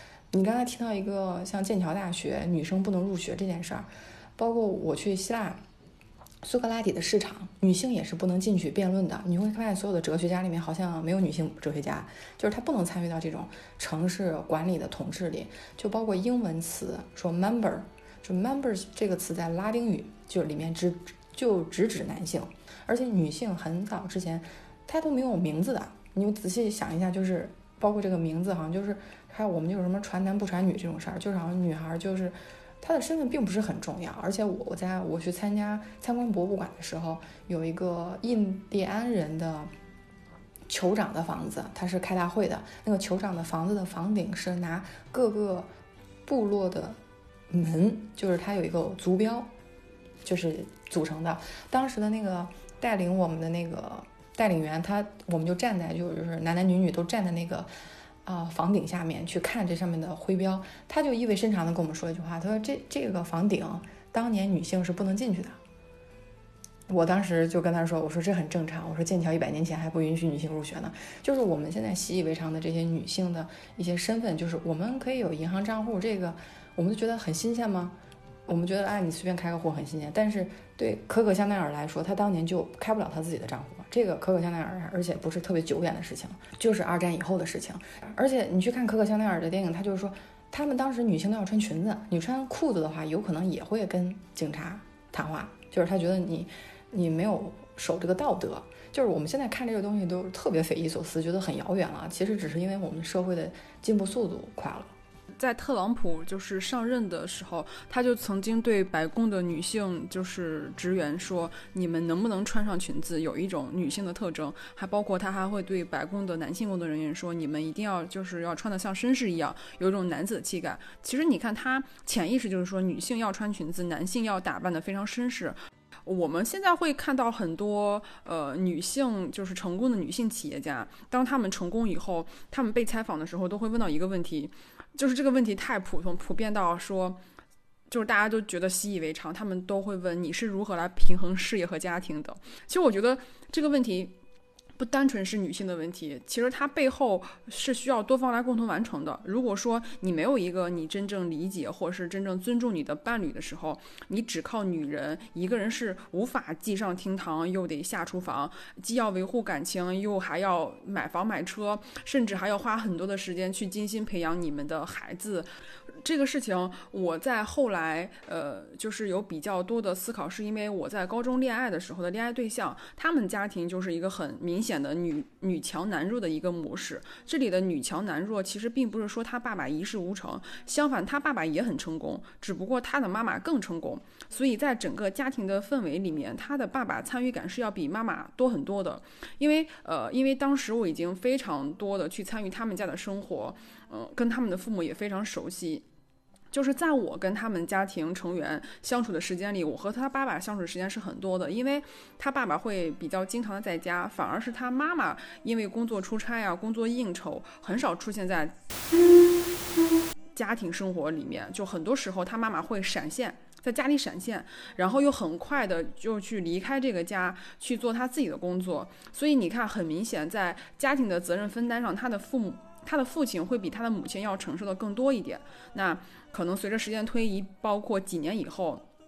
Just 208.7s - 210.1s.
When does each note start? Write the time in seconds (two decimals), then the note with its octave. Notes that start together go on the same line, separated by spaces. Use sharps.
208.92 E4
208.97 F4
209.76 E4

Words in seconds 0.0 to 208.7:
你刚才提到一个像剑桥大学女生不能入学这件事儿，包括我去希腊。苏格拉底的市场，女性也是不能进去辩论的。你会发现，所有的哲学家里面好像没有女性哲学家，就是她不能参与到这种城市管理的统治里。就包括英文词说 member，就 members 这个词在拉丁语就里面只 就直指男性，而且女性很早之前她都没有名字的。你仔细想一下，就是包括这个名字，好像就是还有我们就有什么传男不传女这种事儿，就是好像女孩就是。他的身份并不是很重要，而且我我在我去参加参观博物馆的时候，有一个印第安人的酋长的房子，他是开大会的。那个酋长的房子的房顶是拿各个部落的门，就是他有一个族标，就是组成的。当时的那个带领我们的那个带领员，他我们就站在，就是男男女女都站在那个。啊，房顶下面去看这上面的徽标，他就意味深长地跟我们说一句话，他说：“这这个房顶当年女性是不能进去的。”我当时就跟他说：“我说这很正常，我说剑桥一百年前还不允许女性入学呢。就是我们现在习以为常的这些女性的一些身份，就是我们可以有银行账户，这个我们就觉得很新鲜吗？我们觉得，哎，你随便开个户很新鲜。但是对可可香奈儿来说，她当年就开不了她自己的账户。”这个可可香奈儿，而且不是特别久远的事情，就是二战以后的事情。而且你去看可可香奈儿的电影，他就是说，他们当时女性都要穿裙子，你穿裤子的话，有可能也会跟警察谈话，就是他觉得你，你没有守这个道德。就是我们现在看这个东西都特别匪夷所思，觉得很遥远了。其实只是因为我们社会的进步速度快了。在特朗普就是上任的时候，他就曾经对白宫的女性就是职员说：“你们能不能穿上裙子？有一种女性的特征。”还包括他还会对白宫的男性工作人员说：“你们一定要就是要穿得像绅士一样，有一种男子的气概。”其实你看，他潜意识就是说，女性要穿裙子，男性要打扮得非常绅士。我们现在会看到很多呃女性，就是成功的女性企业家，当她们成功以后，她们被采访的时候都会问到一个问题，就是这个问题太普通普遍到说，就是大家都觉得习以为常，他们都会问你是如何来平衡事业和家庭的。其实我觉得这个问题。单纯是女性的问题，其实它背后是需要多方来共同完成的。如果说你没有一个你真正理解或是真正尊重你的伴侣的时候，你只靠女人一个人是无法既上厅堂又得下厨房，既要维护感情又还要买房买车，甚至还要花很多的时间去精心培养你们的孩子。这个事情我在后来呃就是有比较多的思考，是因为我在高中恋爱的时候的恋爱对象，他们家庭就是一个很明。显的女女强男弱的一个模式，这里的女强男弱其实并不是说他爸爸一事无成，相反他爸爸也很成功，只不过他的妈妈更成功，所以在整个家庭的氛围里面，他的爸爸参与感是要比妈妈多很多的，因为呃，因为当时我已经非常多的去参与他们家的生活，嗯，跟他们的父母也非常熟悉。就是在我跟他们家庭成员相处的时间里，我和他爸爸相处的时间是很多的，因为他爸爸会比较经常的在家，反而是他妈妈因为工作出差啊、工作应酬，很少出现在